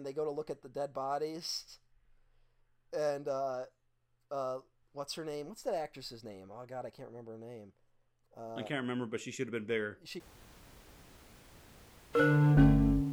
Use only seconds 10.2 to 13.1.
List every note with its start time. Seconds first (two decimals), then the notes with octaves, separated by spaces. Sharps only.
12.15 D3 D4 A#4 C5
12.57 G1 A3 C#4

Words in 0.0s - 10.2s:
they go to look at the dead bodies, and uh, uh, what's her name? What's that actress's name? Oh God, I can't remember her name. Uh, I can't remember, but she should have been bigger. she